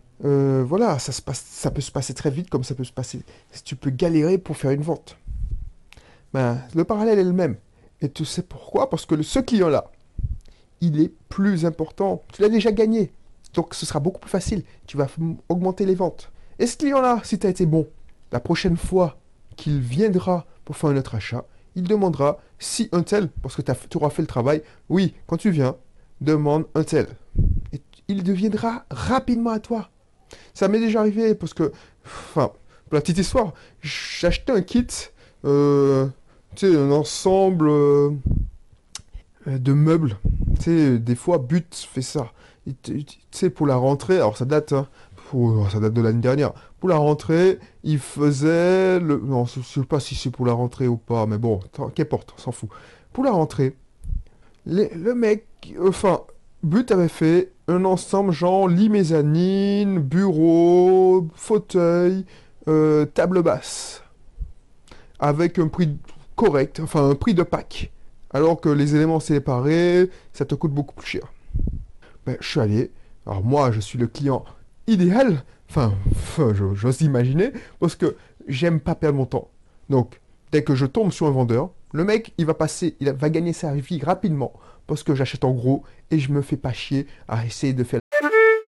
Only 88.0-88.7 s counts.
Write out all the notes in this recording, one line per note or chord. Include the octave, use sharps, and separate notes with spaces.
D5
D4
A4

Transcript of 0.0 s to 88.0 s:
euh, voilà, ça, se passe, ça peut se passer très vite comme ça peut se passer. Si tu peux galérer pour faire une vente. Ben, le parallèle est le même. Et tu sais pourquoi? Parce que ce client-là, il est plus important. Tu l'as déjà gagné. Donc ce sera beaucoup plus facile. Tu vas augmenter les ventes. Et ce client-là, si tu as été bon, la prochaine fois qu'il viendra pour faire un autre achat, il demandera si un tel, parce que tu auras fait le travail, oui, quand tu viens, demande un tel. Et il deviendra rapidement à toi. Ça m'est déjà arrivé parce que, enfin, pour la petite histoire, acheté un kit, euh, tu sais, un ensemble euh, de meubles. Tu sais, des fois, But fait ça. Tu sais, pour la rentrée, alors ça date, hein, pour- ça date de l'année dernière. Pour la rentrée, il faisait le, non, je sais pas si c'est pour la rentrée ou pas, mais bon, qu'importe, on s'en fout. Pour la rentrée, le mec, enfin, But avait fait un ensemble genre lit mezzanine, bureau, fauteuil, euh, table basse, avec un prix correct, enfin un prix de pack. Alors que les éléments séparés, ça te coûte beaucoup plus cher. Ben, je suis allé. Alors moi, je suis le client idéal. Enfin, j'ose imaginer, parce que j'aime pas perdre mon temps. Donc, dès que je tombe sur un vendeur, le mec, il va passer, il va gagner sa vie rapidement, parce que j'achète en gros, et je me fais pas chier à essayer de faire